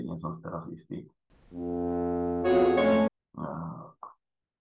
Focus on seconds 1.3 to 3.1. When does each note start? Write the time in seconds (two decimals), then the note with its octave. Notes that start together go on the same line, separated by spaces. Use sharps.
1.53 F2
2.44 F2 B3 F4 F#4 G#4 C#5
2.78 G#3 A3 C#4 C#5